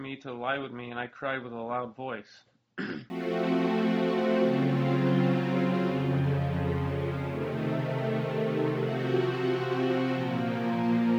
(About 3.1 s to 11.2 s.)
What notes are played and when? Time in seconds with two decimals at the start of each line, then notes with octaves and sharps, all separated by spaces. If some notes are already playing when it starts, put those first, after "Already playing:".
Already playing: F3 A3 C4 F#4
4.40 C#3 F#3 C4 F4
5.82 F2 C#3 F3
7.25 C3 D#3 A3
8.67 C3 F3 C4 F#4
10.09 A#2 F3 A#3